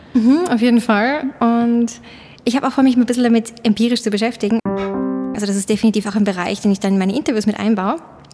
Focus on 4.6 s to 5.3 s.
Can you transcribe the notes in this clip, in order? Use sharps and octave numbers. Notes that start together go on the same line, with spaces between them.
G3
C4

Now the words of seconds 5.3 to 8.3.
Also das ist definitiv auch ein Bereich, den ich dann in meine Interviews mit einbaue,